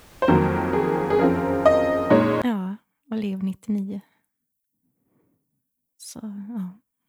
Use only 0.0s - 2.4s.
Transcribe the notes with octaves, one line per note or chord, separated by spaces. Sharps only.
C5
F2 D#3 F#3 A#3 A#4
G#4
G#4
F#2 F3 C4 A#4
D#5
A#2 G#3 D#4 C#5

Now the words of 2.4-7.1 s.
ja, och Leo 99. Så ja,